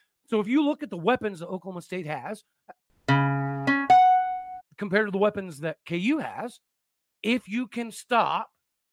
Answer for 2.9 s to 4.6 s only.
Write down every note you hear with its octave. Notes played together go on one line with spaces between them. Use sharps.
C#3
C#4
F#5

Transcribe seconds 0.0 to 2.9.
So if you look at the weapons that Oklahoma State has uh,